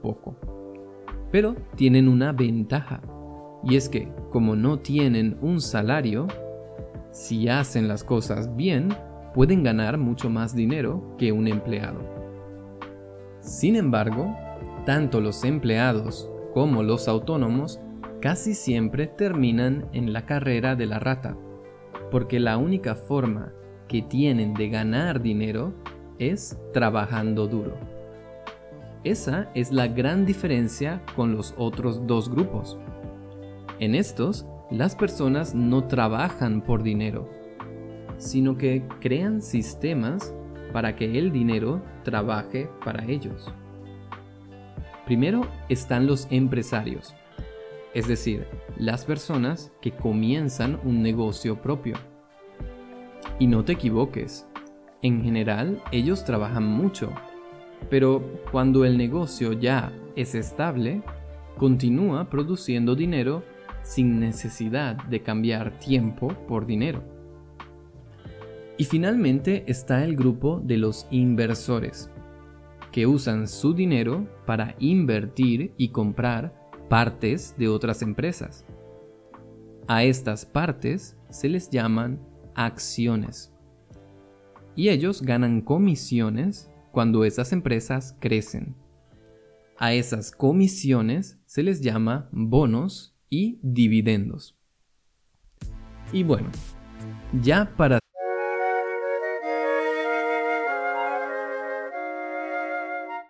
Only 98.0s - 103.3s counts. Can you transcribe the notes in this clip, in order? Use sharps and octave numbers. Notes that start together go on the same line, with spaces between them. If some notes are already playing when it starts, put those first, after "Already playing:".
F#4 A#4 C#5 F#5
G#5
F#5
C#5
D#5
D#4 A#4 C#5 F5
C#5
D#5
F5
C#4 G#4 C5
A#5
G#5
F#5
F5
D#5
D#5
D#4 F#4 C#5 F5
A#5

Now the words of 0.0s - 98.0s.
poco. Pero tienen una ventaja, y es que como no tienen un salario, si hacen las cosas bien, pueden ganar mucho más dinero que un empleado. Sin embargo, tanto los empleados como los autónomos casi siempre terminan en la carrera de la rata, porque la única forma que tienen de ganar dinero es trabajando duro. Esa es la gran diferencia con los otros dos grupos. En estos, las personas no trabajan por dinero, sino que crean sistemas para que el dinero trabaje para ellos. Primero están los empresarios, es decir, las personas que comienzan un negocio propio. Y no te equivoques, en general ellos trabajan mucho, pero cuando el negocio ya es estable, continúa produciendo dinero sin necesidad de cambiar tiempo por dinero. Y finalmente está el grupo de los inversores, que usan su dinero para invertir y comprar partes de otras empresas. A estas partes se les llaman acciones. Y ellos ganan comisiones cuando esas empresas crecen. A esas comisiones se les llama bonos y dividendos. Y bueno, ya para